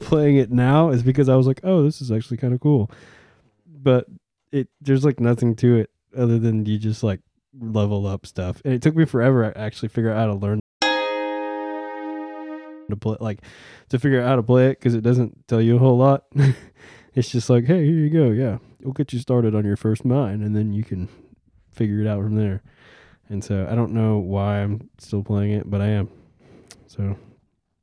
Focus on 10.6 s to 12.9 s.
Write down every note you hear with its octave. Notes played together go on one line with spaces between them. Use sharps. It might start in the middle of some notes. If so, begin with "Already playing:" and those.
D#4 G#4 C5 A#5